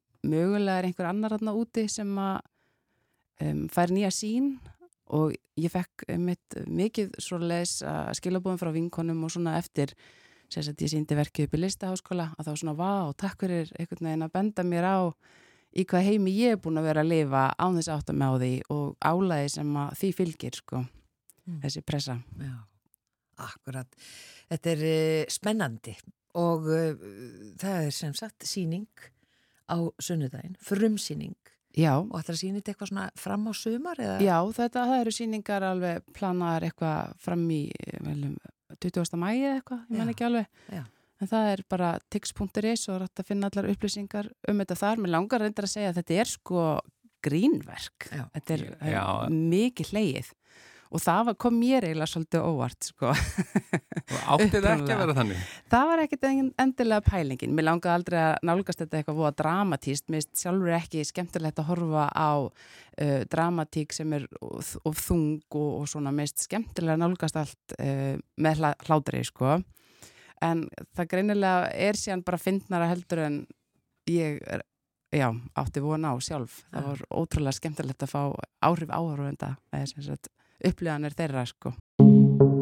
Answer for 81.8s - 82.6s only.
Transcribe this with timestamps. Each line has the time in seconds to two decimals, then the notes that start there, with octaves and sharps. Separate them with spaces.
82.00 C#3 G#3
82.40 C#3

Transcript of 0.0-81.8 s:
mögulega er einhver annar aðna úti sem að um, fær nýja sín og ég fekk mitt mikið svoleiðis að skilabóðum frá vinkonum og svona eftir sem sagt ég síndi verkið upp í listaháskóla að þá svona vá, takk fyrir einhvern veginn að benda mér á í hvað heimi ég er búin að vera að lifa án þess með á því og álæði sem að því fylgir sko, Mm. þessi pressa. Já, akkurat. Þetta er uh, spennandi og uh, það er sem sagt síning á sunnudaginn, frumsýning Já, og ætlar að sína þetta eitthvað svona fram á sumar eða? já þetta það eru síningar alveg planaðar eitthvað fram í veljum, 20. mæi eða eitthvað, ég menn ekki alveg. já. En það er bara tix.is og rætt að finna allar upplýsingar um þetta þar. Mér langar reyndar að segja að þetta er sko grínverk. Já. Þetta er, er mikið hleið. Og það kom mér eiginlega svolítið óvart, sko. Og átti það ekki að vera þannig? Það var en- endilega pælingin. Mér langaði aldrei að nálgast þetta eitthvað voða dramatíst. Mér finnst sjálfur ekki skemmtilegt að horfa á uh, dramatík sem er of, of þung og, og svona mér finnst skemmtilega að nálgast allt uh, með hlátri, sko. En það greinilega er síðan bara fyndnara heldur en ég er, já, átti vona á sjálf. Það var ótrúlega skemmtilegt að fá áhrif áhörfenda eða sem sagt upplifanir þeirra, sko.